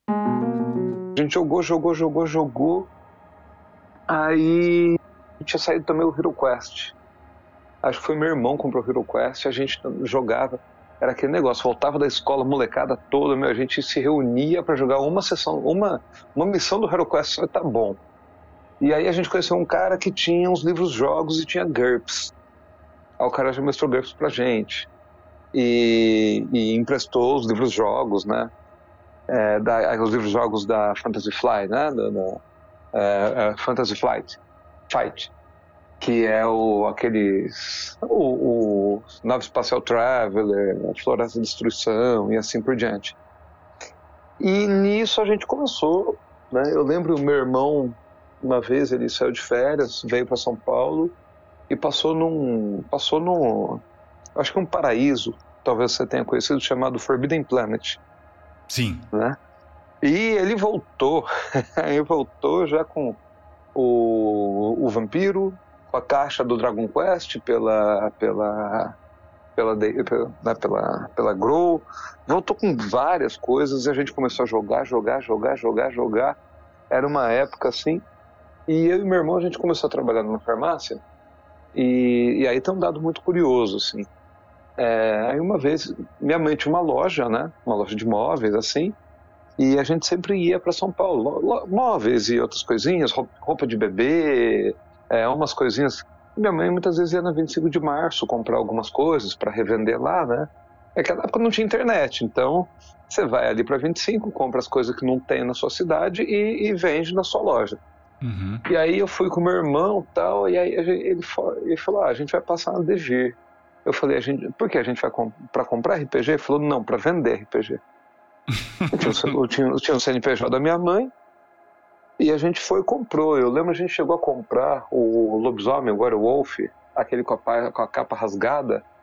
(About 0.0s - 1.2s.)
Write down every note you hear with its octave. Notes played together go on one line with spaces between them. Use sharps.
G#3
B2
A#3
B2
F#3
F#3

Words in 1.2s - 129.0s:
gente jogou, jogou, jogou, jogou. Aí tinha saído também o Hero Quest. Acho que foi meu irmão que comprou o Hero Quest, a gente jogava. Era aquele negócio, voltava da escola, molecada toda, meu, a gente se reunia para jogar uma sessão, uma, uma missão do Hero Quest, tá bom. E aí a gente conheceu um cara que tinha uns livros jogos e tinha GURPS. Aí o cara já mostrou GURPS pra gente. E, e emprestou os livros jogos, né? É, da, os livros jogos da Fantasy Fly, né? Da, é, é, Fantasy Flight. Fight que é o aqueles o, o nave espacial traveler, a floresta de destruição e assim por diante. E nisso a gente começou, né? Eu lembro o meu irmão uma vez ele saiu de férias, veio para São Paulo e passou num passou num acho que um paraíso, talvez você tenha conhecido chamado Forbidden Planet. Sim. Né? E ele voltou, ele voltou já com o, o vampiro, com a caixa do Dragon Quest pela pela pela pela, né, pela, pela Grow, voltou com várias coisas e a gente começou a jogar, jogar, jogar, jogar, jogar. Era uma época assim. E eu e meu irmão a gente começou a trabalhar numa farmácia e, e aí tem um dado muito curioso assim. É, aí uma vez minha mãe tinha uma loja, né, uma loja de móveis assim, e a gente sempre ia para São Paulo, móveis e outras coisinhas, roupa de bebê, é, umas coisinhas. Minha mãe muitas vezes ia na 25 de março comprar algumas coisas para revender lá, né? Naquela época não tinha internet, então você vai ali para 25, compra as coisas que não tem na sua cidade e, e vende na sua loja. Uhum. E aí eu fui com meu irmão tal, e aí ele, ele falou: ah, a gente vai passar na DG. Eu falei: a gente, por que a gente vai comp para comprar RPG? Ele falou: não, para vender RPG. eu, tinha, eu, tinha, eu tinha o CNPJ da minha mãe, e a gente foi e comprou. Eu lembro a gente chegou a comprar o lobisomem, o werewolf, aquele com a, com a capa rasgada,